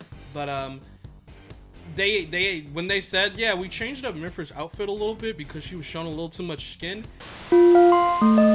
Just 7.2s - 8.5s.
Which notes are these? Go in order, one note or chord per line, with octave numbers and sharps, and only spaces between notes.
F4
F5
C6
A3
D#5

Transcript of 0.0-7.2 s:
but um, they they when they said yeah we changed up Mythra's outfit a little bit because she was showing a little too much skin.